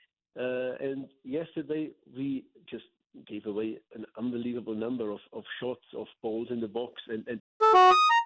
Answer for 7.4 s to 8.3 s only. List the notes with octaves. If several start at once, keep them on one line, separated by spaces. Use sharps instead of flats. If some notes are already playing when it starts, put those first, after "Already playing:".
A4
F#4
D#6
A#5